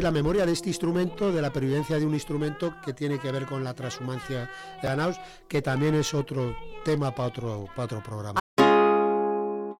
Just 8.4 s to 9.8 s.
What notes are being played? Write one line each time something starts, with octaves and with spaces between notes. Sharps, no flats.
G#3 C#4 F4 G#4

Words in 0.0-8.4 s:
la memoria de este instrumento, de la pervivencia de un instrumento que tiene que ver con la transhumancia de Anaus, que también es otro tema para otro, para otro programa.